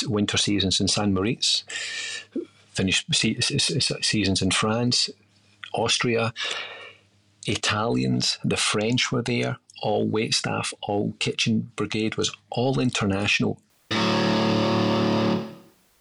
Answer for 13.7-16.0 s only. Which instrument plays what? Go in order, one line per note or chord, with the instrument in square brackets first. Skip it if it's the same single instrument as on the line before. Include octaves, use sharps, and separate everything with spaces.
[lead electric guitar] A2 F#3